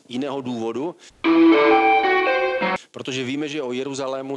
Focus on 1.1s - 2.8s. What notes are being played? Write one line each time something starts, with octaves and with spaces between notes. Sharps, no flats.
E3 E4
A4 D5
G5
F#4
C5
F#3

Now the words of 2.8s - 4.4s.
protože víme, že o Jeruzalému